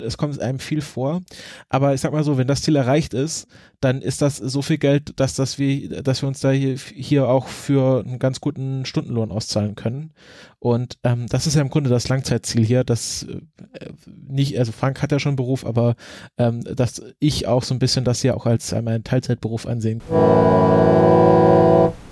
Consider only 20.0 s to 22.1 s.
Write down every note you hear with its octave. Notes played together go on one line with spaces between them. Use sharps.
F#2 A2 E3